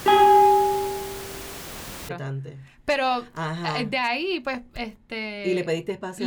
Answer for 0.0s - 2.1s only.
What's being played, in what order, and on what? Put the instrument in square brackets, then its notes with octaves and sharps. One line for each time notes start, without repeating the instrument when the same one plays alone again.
[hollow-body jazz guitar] G4 G#5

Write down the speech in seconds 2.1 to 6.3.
retante. Pero Ajá. eh, de ahí, pues, este... ¿Y le pediste espacio?